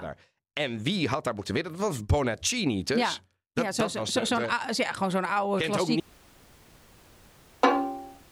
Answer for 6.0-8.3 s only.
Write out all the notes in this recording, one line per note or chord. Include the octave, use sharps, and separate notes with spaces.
C#4 F4 G4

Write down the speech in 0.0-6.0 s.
daar. En wie had daar moeten winnen? Dat was Bonaccini dus. Ja. Dat ja, zo, dat zo, was zo, zo'n, ja, gewoon zo'n oude kent ook klassieke